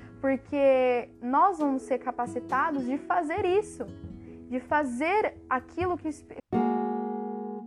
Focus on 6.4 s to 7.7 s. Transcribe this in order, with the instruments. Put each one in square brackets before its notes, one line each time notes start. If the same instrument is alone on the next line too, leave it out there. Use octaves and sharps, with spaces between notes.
[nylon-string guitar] G#3 A#3 F#4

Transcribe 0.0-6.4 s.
porque nós vamos ser capacitados de fazer isso, de fazer aquilo que.